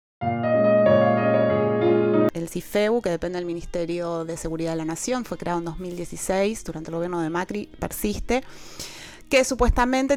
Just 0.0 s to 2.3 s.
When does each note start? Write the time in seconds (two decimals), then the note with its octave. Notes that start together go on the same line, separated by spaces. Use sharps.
0.21 A#2 F5
0.43 D#5
0.54 G#3 C#4
0.64 D#5
0.86 A#2 C#5
1.01 F5
1.17 G#3 C#4 D#5
1.34 C#5
1.49 A#2 G#4
1.81 G#3 C#4 F4
2.13 A#2 D#4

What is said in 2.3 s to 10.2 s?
el CIFEU, que depende del Ministerio de Seguridad de la Nación, fue creado en 2016 durante el gobierno de Macri, persiste que supuestamente